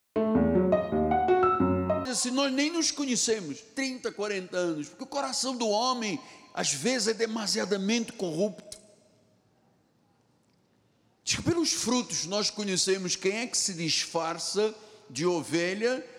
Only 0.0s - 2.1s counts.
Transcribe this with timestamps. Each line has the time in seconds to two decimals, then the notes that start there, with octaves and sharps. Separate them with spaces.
0.16 A3
0.35 E2
0.55 F#3
0.72 D#5
0.92 D#2
1.11 F#5
1.28 F#4
1.43 E6
1.60 F#2
1.90 D#5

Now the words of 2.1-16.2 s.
e diz assim: Nós nem nos conhecemos, 30, 40 anos, porque o coração do homem às vezes é demasiadamente corrupto. Diz que pelos frutos nós conhecemos quem é que se disfarça de ovelha,